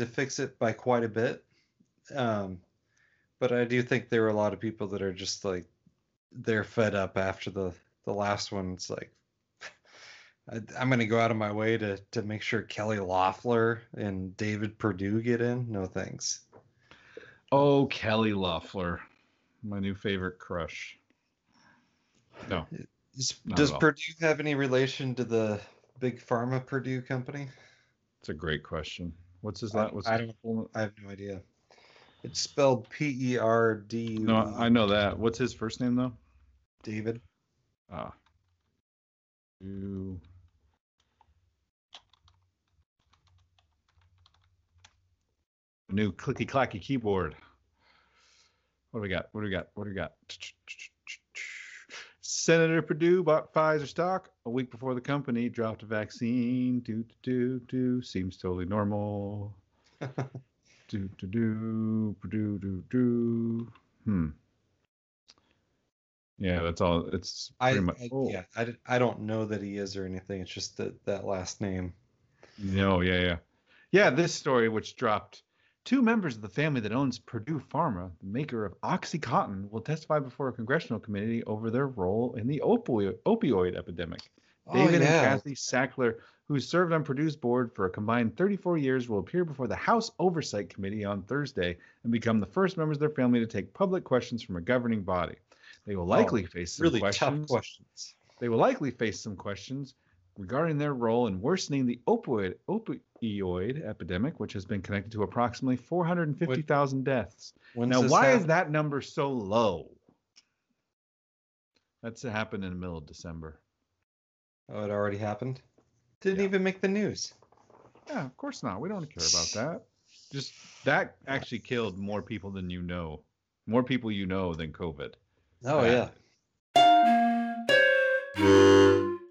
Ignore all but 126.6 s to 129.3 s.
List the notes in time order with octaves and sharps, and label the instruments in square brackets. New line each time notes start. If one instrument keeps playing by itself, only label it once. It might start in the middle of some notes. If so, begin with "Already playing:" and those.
[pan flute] D#4 [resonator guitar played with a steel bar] F5
[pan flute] A#3
[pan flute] C5 [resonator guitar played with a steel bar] C#5
[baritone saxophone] G2 [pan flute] D#4
[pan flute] F4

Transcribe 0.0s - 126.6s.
to fix it by quite a bit. Um but I do think there were a lot of people that are just like they're fed up after the the last one, it's like I, I'm going to go out of my way to to make sure Kelly Loeffler and David Perdue get in. No thanks. Oh, Kelly Loeffler, my new favorite crush. No. Is, does. Perdue have any relation to the big pharma Purdue company? It's a great question. What's his last? What's I his don't- I have no idea. It's spelled P E R D U. No, I know that. What's his first name though? David. Ah. You. New clicky clacky keyboard. What do we got? What do we got? What do we got? Senator Perdue bought Pfizer stock a week before the company dropped a vaccine. Do do do do. Seems totally normal. do do do. Purdue do do. Hmm. Yeah, that's all. It's I, pretty much. I oh. yeah, I, I don't know that he is or anything. It's just that that last name. No, yeah, yeah. Yeah, this story, which dropped two members of the family that owns Purdue Pharma, the maker of Oxycontin, will testify before a congressional committee over their role in the opioid, opioid epidemic. Oh, David oh, yeah. and Kathe Sackler, who served on Purdue's board for a combined 34 years, will appear before the House Oversight Committee on Thursday and become the first members of their family to take public questions from a governing body. They will oh, likely face some Oh, really questions. tough questions. They will likely face some questions regarding their role in worsening the opioid, opioid epidemic, which has been connected to approximately 450,000 deaths. Now, why is that number so low? That's happened in the middle of December. Oh, it already happened. Didn't Yeah. even make the news. Yeah, of course not. We don't care about that. Just that actually killed more people than you know. More people you know than COVID. Oh Yeah.